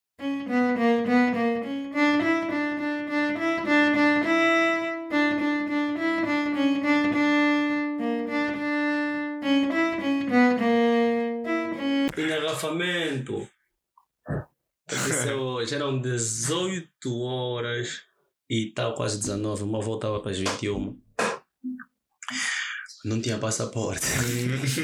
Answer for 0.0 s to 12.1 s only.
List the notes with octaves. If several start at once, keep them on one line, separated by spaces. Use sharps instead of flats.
C#4
B3
A#3
B3
A#3
C#4
D4
E4
D4
D4
D4
E4
D4
D4
E4
D4
D4
D4
E4
D4
C#4
D4
D4
A#3
D4
D4
C#4
E4
C#4
B3
A#3
E4
C#4